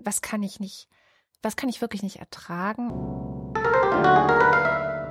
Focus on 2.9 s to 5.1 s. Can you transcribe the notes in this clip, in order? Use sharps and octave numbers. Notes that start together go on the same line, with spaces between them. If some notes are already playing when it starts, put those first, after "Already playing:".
Already playing: C#2 B2 F#3 A3 C4
A4
A#4
C5
G4
D#2 D3 F#3 A3 F4
F#4
G#4
A#4
B4
F5
E5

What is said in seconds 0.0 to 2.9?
Was kann ich nicht, was kann ich wirklich nicht ertragen?